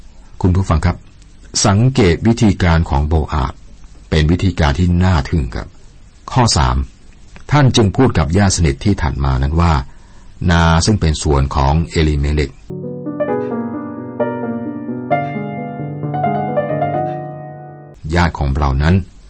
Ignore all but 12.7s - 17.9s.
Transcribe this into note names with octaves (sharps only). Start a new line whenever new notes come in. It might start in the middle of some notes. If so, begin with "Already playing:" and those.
Already playing: D3 F#3
B3
D4
D5
B2 G#4 B4
A#3
D4
B2
B2 A#4 D5
A#3
D4
B2
D3 D5 F5
G#3
B3
D3
D3
F#5
G#3 F5
D#5 F#5
B3
D5
D3 D#5
F5
F3 D#5 F#5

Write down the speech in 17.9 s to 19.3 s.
ญาติของเรานั้น